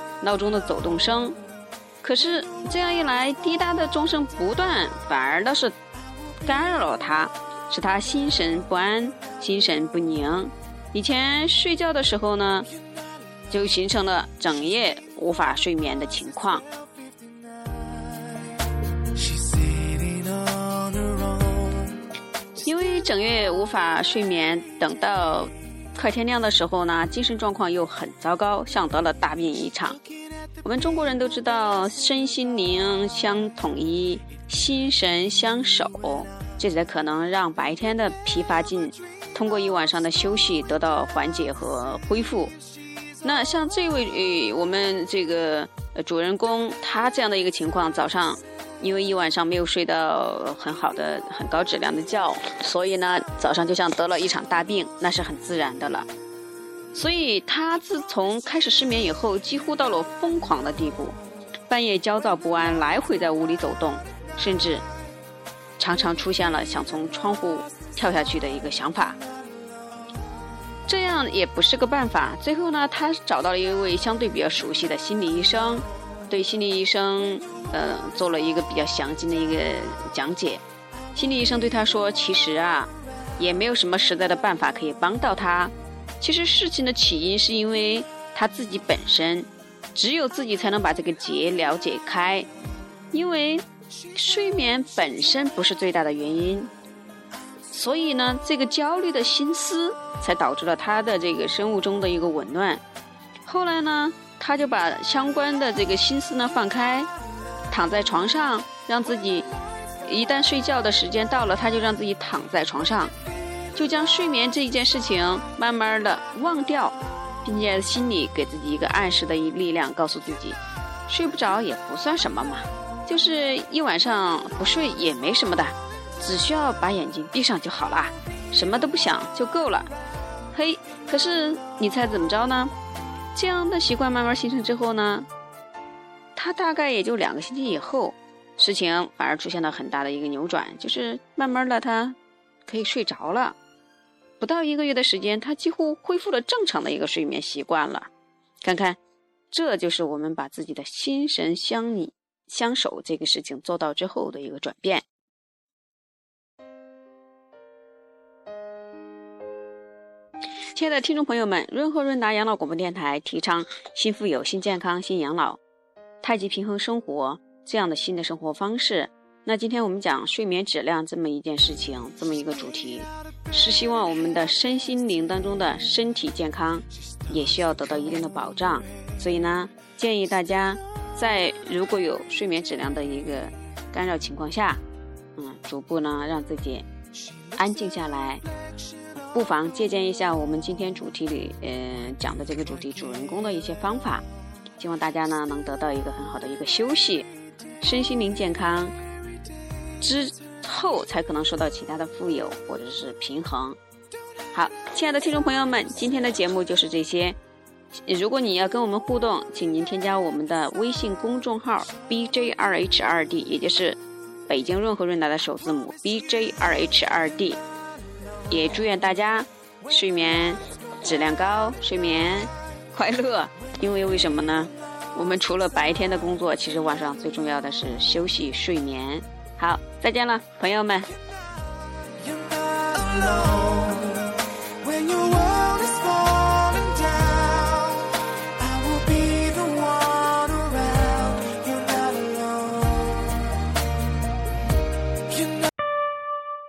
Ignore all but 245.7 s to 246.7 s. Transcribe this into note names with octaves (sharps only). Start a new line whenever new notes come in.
D5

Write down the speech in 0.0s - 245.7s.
闹钟的走动声。可是这样一来，滴答的钟声不断，反而倒是干扰了他，使他心神不安、心神不宁。以前睡觉的时候呢，就形成了整夜无法睡眠的情况。整夜无法睡眠，等到快天亮的时候呢，精神状况又很糟糕，像得了大病一场。我们中国人都知道，身心灵相统一，心神相守，这才可能让白天的疲乏劲通过一晚上的休息得到缓解和恢复。那像这位呃我们这个呃主人公，他这样的一个情况，早上。因为一晚上没有睡到很好的、很高质量的觉，所以呢，早上就像得了一场大病，那是很自然的了。所以他自从开始失眠以后，几乎到了疯狂的地步，半夜焦躁不安，来回在屋里走动，甚至常常出现了想从窗户跳下去的一个想法。这样也不是个办法。最后呢，他找到了一位相对比较熟悉的心理医生。对心理医生，呃，做了一个比较详尽的一个讲解。心理医生对他说：“其实啊，也没有什么实在的办法可以帮到他。其实事情的起因是因为他自己本身，只有自己才能把这个结了解开。因为睡眠本身不是最大的原因，所以呢，这个焦虑的心思才导致了他的这个生物钟的一个紊乱。后来呢？”他就把相关的这个心思呢放开，躺在床上，让自己一旦睡觉的时间到了，他就让自己躺在床上，就将睡眠这一件事情慢慢的忘掉，并且心里给自己一个暗示的一力量，告诉自己，睡不着也不算什么嘛，就是一晚上不睡也没什么的，只需要把眼睛闭上就好了，什么都不想就够了。嘿，可是你猜怎么着呢？这样的习惯慢慢形成之后呢，他大概也就两个星期以后，事情反而出现了很大的一个扭转，就是慢慢的他可以睡着了，不到一个月的时间，他几乎恢复了正常的一个睡眠习惯了。看看，这就是我们把自己的心神相拟相守这个事情做到之后的一个转变。亲爱的听众朋友们，润和润达养老广播电台提倡新富有、新健康、新养老，太极平衡生活这样的新的生活方式。那今天我们讲睡眠质量这么一件事情，这么一个主题，是希望我们的身心灵当中的身体健康也需要得到一定的保障。所以呢，建议大家在如果有睡眠质量的一个干扰情况下，嗯，逐步呢让自己安静下来。不妨借鉴一下我们今天主题里，呃，讲的这个主题主人公的一些方法，希望大家呢能得到一个很好的一个休息，身心灵健康之后，才可能说到其他的富有或者是平衡。好，亲爱的听众朋友们，今天的节目就是这些。如果你要跟我们互动，请您添加我们的微信公众号 b j 二 h 二 d 也就是 北京润和润达的首字母 b j 二 h 二 d 也祝愿大家睡眠质量高，睡眠快乐。因为为什么呢？我们除了白天的工作，其实晚上最重要的是休息睡眠。好，再见了，朋友们。